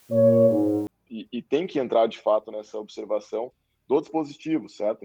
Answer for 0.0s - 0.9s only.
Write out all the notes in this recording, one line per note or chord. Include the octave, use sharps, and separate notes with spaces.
A#2 C#5
G#2